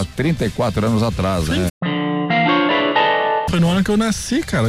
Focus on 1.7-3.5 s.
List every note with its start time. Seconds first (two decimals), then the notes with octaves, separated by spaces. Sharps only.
1.82 D3 F3
2.30 E3 A#3 F5
2.46 D4 F4 C5 C#5
2.69 D4 E4 G#4 B4 C#5 D5
2.95 A4 B4 D5 D#5 G#5 A5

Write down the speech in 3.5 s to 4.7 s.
foi no ano que eu nasci, cara.